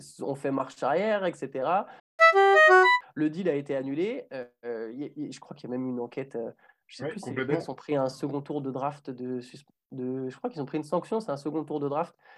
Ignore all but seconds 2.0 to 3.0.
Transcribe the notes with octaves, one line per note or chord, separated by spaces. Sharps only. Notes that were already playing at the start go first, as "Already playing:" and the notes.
E5
G4
D#5
F#4
B5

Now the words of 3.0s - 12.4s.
Le deal a été annulé. Euh, je crois qu'il y a même une enquête. Je sais plus si les Bucks ont pris un second tour de draft de, de, je crois qu'ils ont pris une sanction, c'est un second tour de draft.